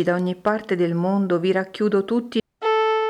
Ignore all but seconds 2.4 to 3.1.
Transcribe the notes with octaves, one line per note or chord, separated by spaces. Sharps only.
A4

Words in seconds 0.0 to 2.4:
da ogni parte del mondo vi racchiudo tutti